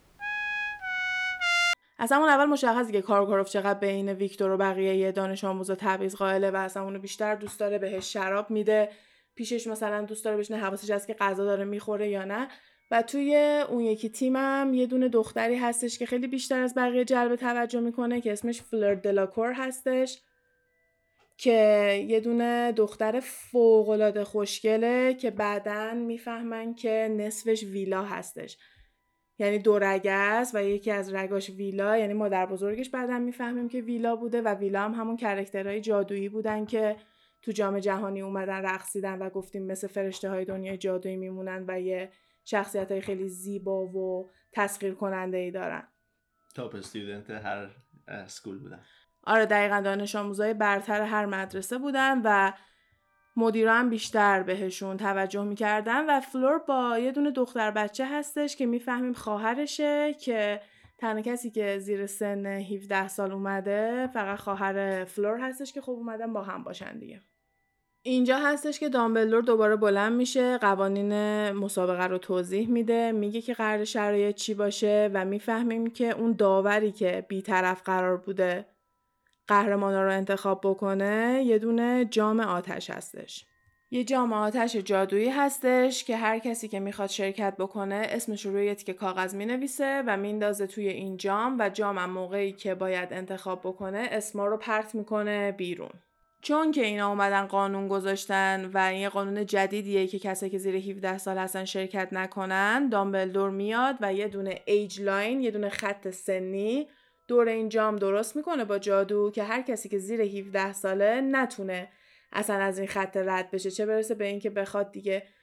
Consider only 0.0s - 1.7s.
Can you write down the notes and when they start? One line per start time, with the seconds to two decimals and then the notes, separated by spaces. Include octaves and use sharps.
0.22 G#5
0.82 F#5
1.42 F5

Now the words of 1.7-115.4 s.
از همون اول مشخصه که کارکاروف چقدر بین ویکتور و بقیه دانش آموزا تبعیض قائله و اصلا اونو بیشتر دوست داره بهش شراب میده. پیشش مثلا دوست داره بشنه حواسش هست که غذا داره می‌خوره یا نه. و توی اون یکی تیمم یه دونه دختری هستش که خیلی بیشتر از بقیه جلب توجه می‌کنه که اسمش فلر دلاکور هستش که یه دونه دختر فوقالعاده خوشگله که بعدا می‌فهمن که نصفش ویلا هستش. یعنی دو رگه است و یکی از رگاش ویلا یعنی مادر بزرگش بعدا می‌فهمیم که ویلا بوده و ویلا هم همون کرکترهای جادویی بودن که تو جام جهانی اومدن رقصیدن و گفتیم مثل فرشته های دنیای جادویی میمونن و یه شخصیت های خیلی زیبا و تسخیر کننده ای دارن. top student هر school بودن. آره دقیقا دانش آموزای برتر هر مدرسه بودن و مدیران بیشتر بهشون توجه می‌کردن و فلور با یه دونه دختر بچه هستش که می‌فهمیم خواهرشه که تنها کسی که زیر سن 17 سال اومده فقط خواهر فلور هستش که خوب اومدن با هم باشن دیگه. اینجا هستش که دامبلور دوباره بلند میشه قوانین مسابقه رو توضیح میده میگه که قرار شرایط چی باشه و می‌فهمیم که اون داوری که بیطرف قرار بوده قهرمانا رو انتخاب بکنه یه دونه جام آتش هستش. یه جام آتش جادویی هستش که هر کسی که می‌خواد شرکت بکنه اسمش رو روی تیکه کاغذ می‌نویسه و میندازه توی این جام و جام موقعی که باید انتخاب بکنه اسما رو پرت می‌کنه بیرون. چون که اینا اومدن قانون گذاشتن و یه قانون جدیدیه که کسایی که زیر 17 سال هستن شرکت نکنن دامبلدور میاد و یه دونه ایج لاین یه دونه خط سنی دور این جام درست می‌کنه با جادو که هر کسی که زیر 17 ساله نتونه اصلا از این خط رد بشه. چه برسه به اینکه بخواد دیگه